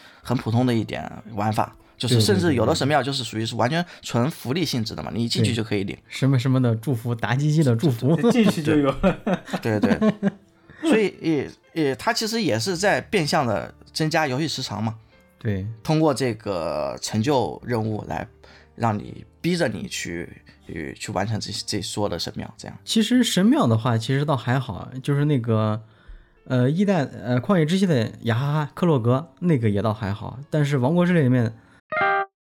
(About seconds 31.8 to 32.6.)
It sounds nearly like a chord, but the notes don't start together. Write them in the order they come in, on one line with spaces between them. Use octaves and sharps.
D#5 F5 G4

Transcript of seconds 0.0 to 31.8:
很普通的一点玩法，就是甚至有的神庙就是属于是完全纯福利性质的嘛，你一进去就可以领。什么什么的祝福，妲己的祝福，进去就有了。对对，所以也也它其实也是在变相的增加游戏时长嘛，对，通过这个成就任务来让你逼着你去去去完成这这所有的神庙，这样。其实神庙的话，其实倒还好，就是那个，呃，一代呃旷野之息的雅哈哈克洛格那个也倒还好，但是王国之泪里面